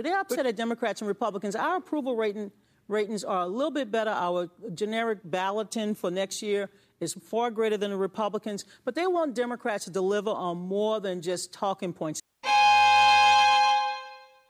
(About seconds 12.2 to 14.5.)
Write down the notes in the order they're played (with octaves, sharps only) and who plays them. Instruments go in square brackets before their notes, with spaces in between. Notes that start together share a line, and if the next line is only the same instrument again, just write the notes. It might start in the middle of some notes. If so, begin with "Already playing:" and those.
[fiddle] C5 G#5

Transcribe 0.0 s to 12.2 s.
They're upset but, at Democrats and Republicans. Our approval rating, ratings are a little bit better. Our generic balloting for next year is far greater than the Republicans, but they want Democrats to deliver on more than just talking points.